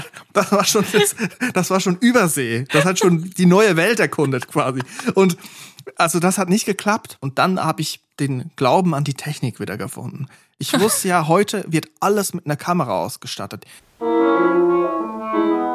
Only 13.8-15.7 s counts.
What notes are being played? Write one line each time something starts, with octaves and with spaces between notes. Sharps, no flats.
A#3 E4
C#4
F3
F3
C#4
E4
A3
A3
G#3 E4
B3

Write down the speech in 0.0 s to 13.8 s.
das war schon, das, das war schon Übersee. Das hat schon die neue Welt erkundet quasi. Und also das hat nicht geklappt. Und dann habe ich den Glauben an die Technik wieder gefunden. Ich wusste ja, heute wird alles mit einer Kamera ausgestattet.